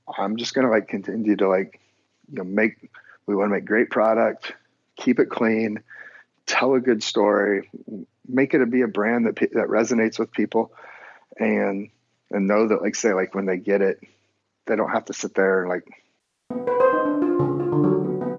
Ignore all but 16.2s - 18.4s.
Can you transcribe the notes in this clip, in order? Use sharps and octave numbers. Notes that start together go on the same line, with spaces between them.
B3
B4
C5
D#4
D4
F4
C#3
F4
D3
F#3
B3
B3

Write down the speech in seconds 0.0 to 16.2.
I'm just going to like continue to like, you know, make, we want to make great product, keep it clean, tell a good story, make it to be a brand that, that resonates with people and, and know that like, say, like when they get it, they don't have to sit there and like,